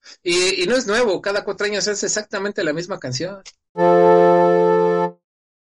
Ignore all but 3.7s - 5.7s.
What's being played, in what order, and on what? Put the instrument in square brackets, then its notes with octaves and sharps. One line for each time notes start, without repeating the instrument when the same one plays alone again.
[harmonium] F3 A4